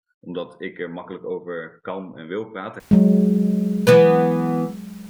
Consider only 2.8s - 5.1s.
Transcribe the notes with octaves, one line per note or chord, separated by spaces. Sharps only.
F#3 G#3
E3 B3 B4